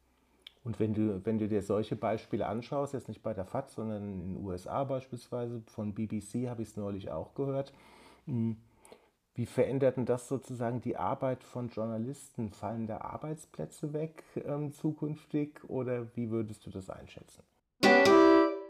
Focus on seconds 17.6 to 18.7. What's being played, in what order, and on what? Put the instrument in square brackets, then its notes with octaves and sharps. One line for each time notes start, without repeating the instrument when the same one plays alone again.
[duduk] B3 [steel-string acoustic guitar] C#4 D4 G4
[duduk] E4 [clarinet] G4 [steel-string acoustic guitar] D5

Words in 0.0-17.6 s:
Und wenn du, wenn du dir solche Beispiele anschaust, jetzt nicht bei der FAT, sondern in den USA beispielsweise, von BBC habe ich es neulich auch gehört, wie verändert denn das sozusagen die Arbeit von Journalisten? Fallen da Arbeitsplätze weg ähm, zukünftig oder wie würdest du das einschätzen?